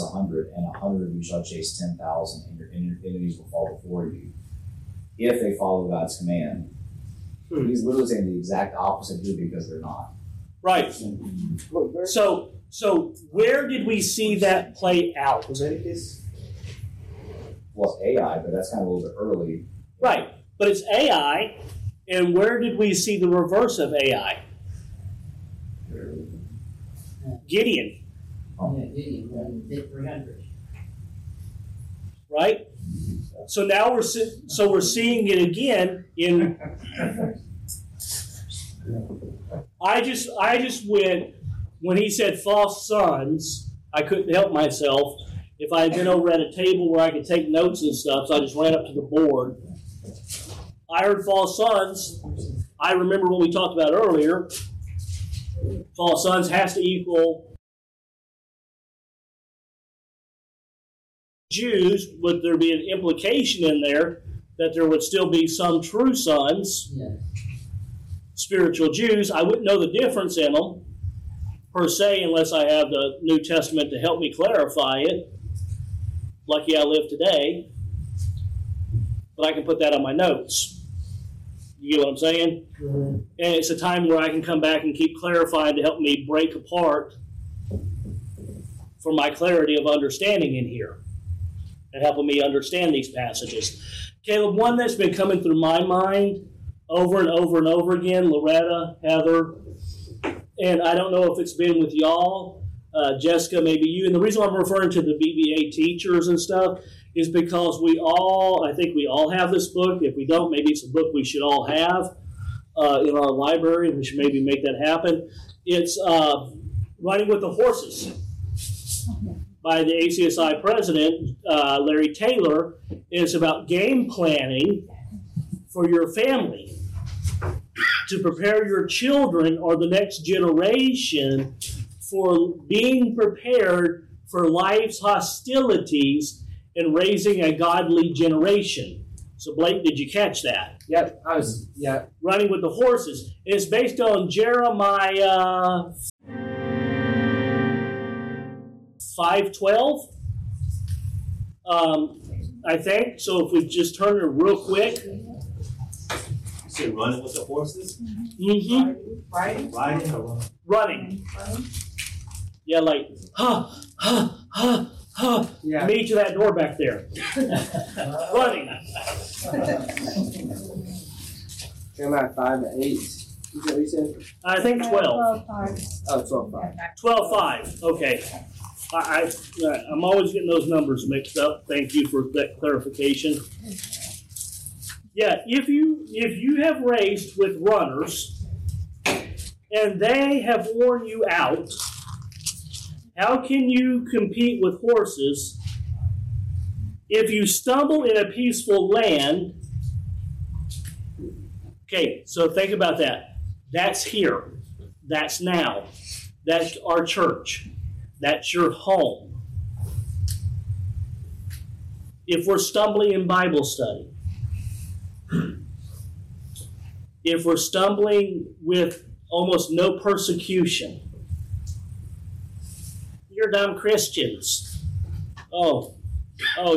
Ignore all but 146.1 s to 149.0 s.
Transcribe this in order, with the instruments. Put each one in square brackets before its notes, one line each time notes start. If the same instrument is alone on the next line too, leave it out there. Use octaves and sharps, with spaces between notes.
[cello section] F#2 A2 C#3 A#3 C4 G4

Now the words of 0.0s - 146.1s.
a hundred, and a hundred of you shall chase 10,000, and your enemies will fall before you, if they follow God's command. He's literally saying the exact opposite here because they're not. Right. So, so where did we see that play out? Leviticus? Well Ai, but that's kind of a little bit early. Right. But it's Ai, and where did we see the reverse of Ai? Gideon, Oh. Yeah, Gideon, when he did three hundred. right? So now we're se- so we're seeing it again in. I just I just went when he said false sons. I couldn't help myself. If I had been over at a table where I could take notes and stuff, so I just ran up to the board. I heard false sons. I remember what we talked about earlier. False sons has to equal Jews. Would there be an implication in there that there would still be some true sons, Yeah. spiritual Jews? I wouldn't know the difference in them per se unless I have the New Testament to help me clarify it. Lucky I live today. But I can put that on my notes. You get what I'm saying? Mm-hmm. And it's a time where I can come back and keep clarifying to help me break apart for my clarity of understanding in here and helping me understand these passages. Caleb, one that's been coming through my mind over and over and over again, Loretta, Heather, and I don't know if it's been with y'all, uh, Jessica, maybe you. And the reason I'm referring to the BBA teachers and stuff is because we all, I think we all have this book. If we don't, maybe it's a book we should all have uh, in our library, and we should maybe make that happen. It's uh, Running with the Horses by the ACSI president, uh, Larry Taylor. It's about game planning for your family to prepare your children or the next generation for being prepared for life's hostilities and raising a godly generation. So, Blake, did you catch that? Yep, I was. Yeah, Running with the horses. It's based on Jeremiah